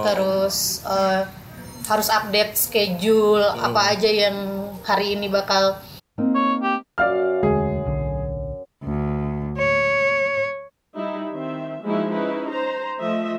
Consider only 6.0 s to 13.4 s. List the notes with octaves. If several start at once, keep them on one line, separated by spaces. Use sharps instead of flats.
A#3 C4 D#4
C#5
G4
F#2 D5 F5 F6
E1 D2 G#3 G#4
D1 B1 D3
D2
C#5
G3 D#4 E4
D#3 C4 E5
F3 G#3 A#3 D#4 E4 F#4
C#4 D#4 E4 B4
C5 A#5
F3 A3 D#5 E5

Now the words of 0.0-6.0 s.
terus eh, harus update schedule apa aja yang hari ini bakal